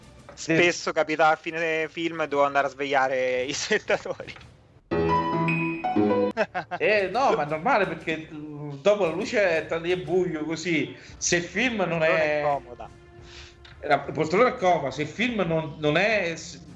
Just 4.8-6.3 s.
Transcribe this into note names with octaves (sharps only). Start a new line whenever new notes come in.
E2
B5
E3
D#7
F#5
G#2
B4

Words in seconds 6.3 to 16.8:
Eh, no, ma è normale perché mm, dopo la lucetta lì è buio così. Se il film non, non è, è comoda, la poltrona è comoda. Se il film non, non, è